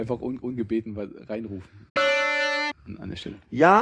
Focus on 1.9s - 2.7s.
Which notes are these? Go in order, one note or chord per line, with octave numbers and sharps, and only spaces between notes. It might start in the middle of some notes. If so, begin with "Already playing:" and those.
D4 C#5 E6 F#6